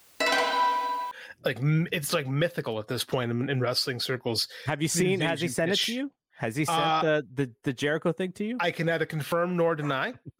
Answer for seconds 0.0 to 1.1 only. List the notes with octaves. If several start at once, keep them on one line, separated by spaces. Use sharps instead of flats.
E5
B4
G5
B5